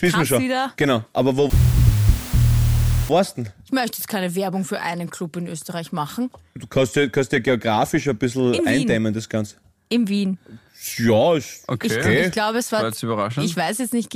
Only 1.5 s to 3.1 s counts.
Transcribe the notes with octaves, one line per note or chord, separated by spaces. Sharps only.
B1 E2
B1 B2
G#2
B3
D#1